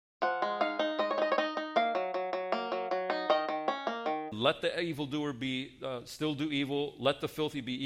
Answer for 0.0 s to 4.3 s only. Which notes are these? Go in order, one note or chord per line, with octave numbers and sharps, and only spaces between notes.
F3 F#5
G#3
D#4 F5
D#4
G#3 D#5
C#5
D#4 D#5
C#5
D#4 D#5
D#4
A#3 F5
F#3
F#3
F#3
A#3
F#3
F#3
D#4
D#3 D#5
D#3
C#4
A#3
D#3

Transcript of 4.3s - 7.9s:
let the evildoer be uh, still do evil, let the filthy be